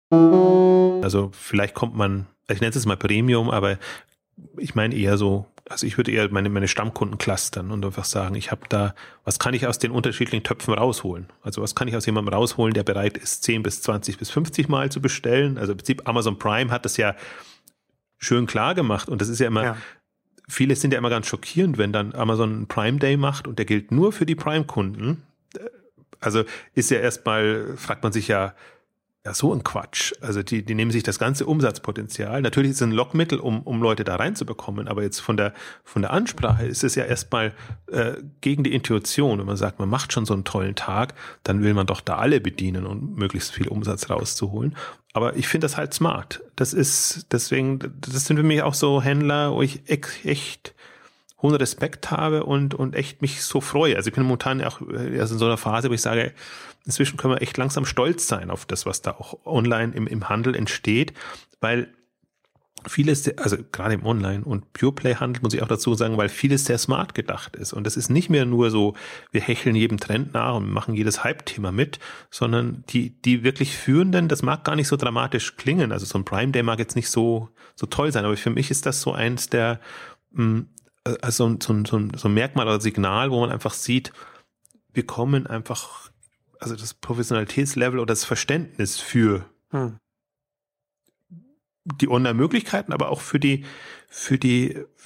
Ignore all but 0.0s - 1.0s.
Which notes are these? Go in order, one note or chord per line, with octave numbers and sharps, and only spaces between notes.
E3
F#3